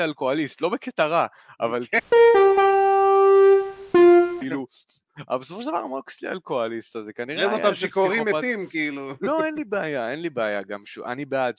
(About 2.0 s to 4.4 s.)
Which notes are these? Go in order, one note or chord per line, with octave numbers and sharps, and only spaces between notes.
A#4
G4
G4
F4